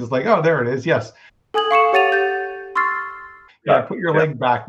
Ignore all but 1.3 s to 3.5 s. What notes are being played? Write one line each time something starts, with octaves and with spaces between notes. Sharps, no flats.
A4 G#5 D#6 G#6 F#7
F5 C#6 C#7 E7
G4 C#5 F#5 A6 D#7 F7
G6 A6
C6 C#6 E6 F6 A6 C7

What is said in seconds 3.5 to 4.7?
Yeah, yeah put your yeah. leg back.